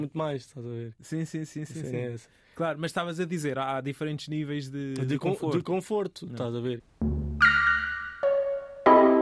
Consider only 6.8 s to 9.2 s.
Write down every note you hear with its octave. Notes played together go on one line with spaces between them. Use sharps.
D2
D6 F6 F#6 A#6
F#6
C#5
C4 E4 G4 A4 D#5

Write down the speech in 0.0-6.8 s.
muito mais, estás a ver? Sim, sim, sim, sim. Sim. é essa. Claro, mas estavas a dizer, há diferentes níveis de, de, de, con- conforto. de conforto, estás a ver?